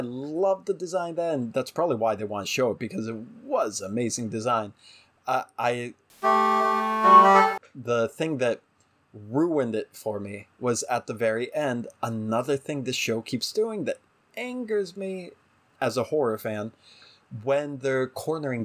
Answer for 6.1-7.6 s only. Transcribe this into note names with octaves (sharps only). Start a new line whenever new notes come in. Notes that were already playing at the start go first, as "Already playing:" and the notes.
A3 G4
A3
G3 F#4
G4
A4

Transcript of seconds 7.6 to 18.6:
the thing that ruined it for me was at the very end. Another thing this show keeps doing that angers me as a horror fan when they're cornering